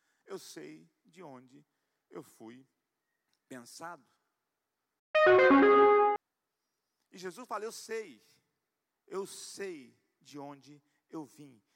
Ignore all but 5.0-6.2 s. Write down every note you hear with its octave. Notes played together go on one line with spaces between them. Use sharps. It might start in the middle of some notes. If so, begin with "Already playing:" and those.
D#5
F#4
C5
C#4
G#4